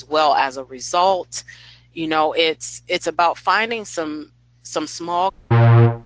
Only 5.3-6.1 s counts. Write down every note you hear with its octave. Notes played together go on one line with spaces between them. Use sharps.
A#2